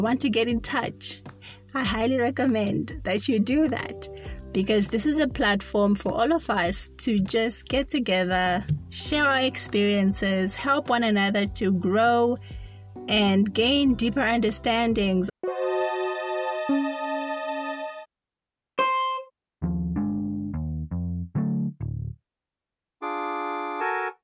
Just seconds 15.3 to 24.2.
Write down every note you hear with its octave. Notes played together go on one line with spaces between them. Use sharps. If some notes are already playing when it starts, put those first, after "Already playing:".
F#4 C5 D#5 A5
C#4
C5
D#2 F3
G1 D#2 G#3 D4
D#2
F2
D3 F#3 G3 A3
D1
D4 F4 G#4 D6
F#4 A4 A#4 G#5 A5